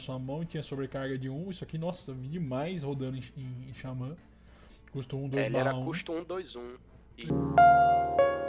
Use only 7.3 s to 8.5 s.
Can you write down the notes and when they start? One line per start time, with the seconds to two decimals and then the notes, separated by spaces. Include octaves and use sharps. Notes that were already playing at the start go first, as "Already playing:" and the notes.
Already playing: D#2 C#3 F3
7.58 F5
8.19 C#5